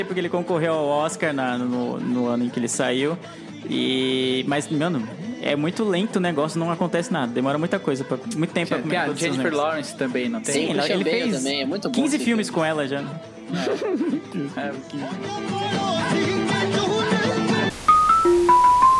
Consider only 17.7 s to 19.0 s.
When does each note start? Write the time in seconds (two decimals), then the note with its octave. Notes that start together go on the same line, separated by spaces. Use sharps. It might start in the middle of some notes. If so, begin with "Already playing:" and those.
17.88 D#6
18.09 E6
18.25 F4
18.49 B5
18.64 B5
18.82 C6